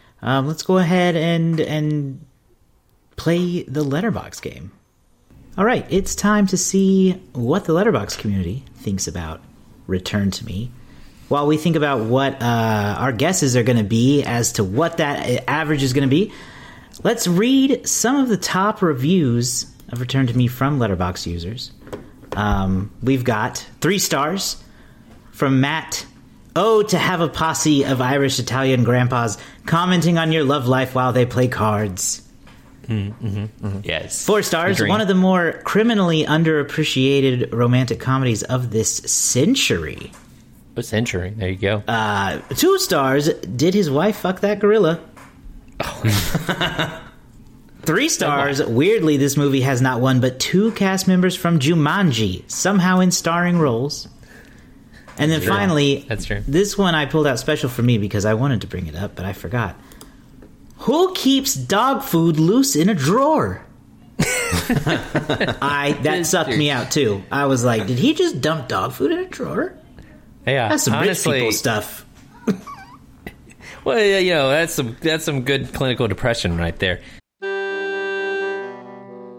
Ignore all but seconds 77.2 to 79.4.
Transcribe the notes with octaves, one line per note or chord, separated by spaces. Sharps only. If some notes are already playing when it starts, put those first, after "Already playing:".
G3 G4
G#2
G3
G#2
G3
B2
G3
B2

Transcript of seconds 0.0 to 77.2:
Um, let's go ahead and and play the Letterboxd game. All right. It's time to see what the Letterboxd community thinks about Return to Me. While we think about what uh, our guesses are going to be as to what that uh, average is going to be, let's read some of the top reviews of Return to Me from Letterboxd users. Um, we've got three stars from Matt. Oh, to have a posse of Irish Italian grandpas commenting on your love life while they play cards. Yes. Four stars, Agree. one of the more criminally underappreciated romantic comedies of this century. A century. There you go. Uh, two stars, did his wife fuck that gorilla? Three stars, weirdly, this movie has not one but two cast members from Jumanji, somehow in starring roles. And then finally, That's true. this one I pulled out special for me because I wanted to bring it up, but I forgot. Who keeps dog food loose in a drawer? I that sucked me out too. I was like, did he just dump dog food in a drawer? Yeah, That's some honestly, rich people stuff. Well, yeah, you know, that's some that's some good clinical depression right there.